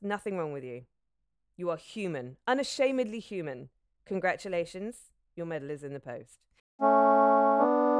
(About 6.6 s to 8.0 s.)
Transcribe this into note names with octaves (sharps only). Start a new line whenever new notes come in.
A3 C#4
B3 D4